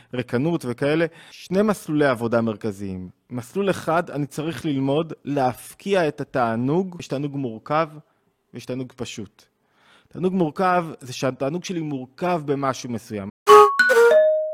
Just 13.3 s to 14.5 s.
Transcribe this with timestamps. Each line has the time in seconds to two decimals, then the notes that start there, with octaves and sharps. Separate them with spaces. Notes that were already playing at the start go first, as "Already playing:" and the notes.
13.48 G#4 C#6
13.79 F#6
13.90 C5
13.94 A#4
14.11 D#5